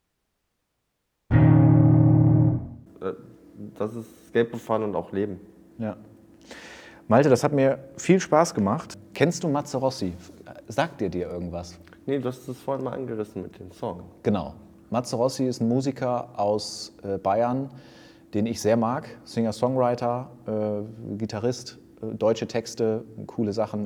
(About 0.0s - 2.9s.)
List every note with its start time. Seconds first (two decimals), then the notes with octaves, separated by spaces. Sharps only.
1.31 F1 A#2 D#3 C#4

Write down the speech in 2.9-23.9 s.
äh, das ist Skateboardfahren und auch Leben. Ja. Malte, das hat mir viel Spaß gemacht. Kennst du Matze Rossi? Sagt dir dir irgendwas? Nee, du hast es vorhin mal angerissen mit dem Song. Genau. Matze Rossi ist ein Musiker aus äh, Bayern, den ich sehr mag. Singer-Songwriter, äh, Gitarrist, äh, deutsche Texte, coole Sachen.